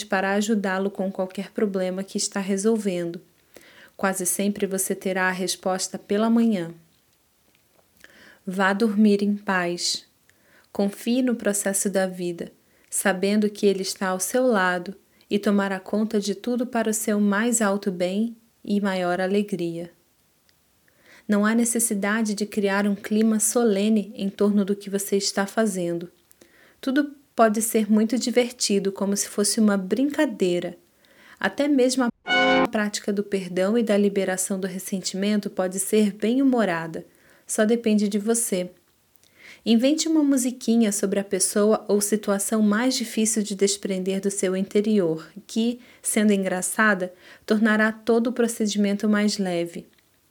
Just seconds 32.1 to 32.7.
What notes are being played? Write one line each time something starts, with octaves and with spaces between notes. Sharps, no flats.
F3 G#3 C4 D#4 F#5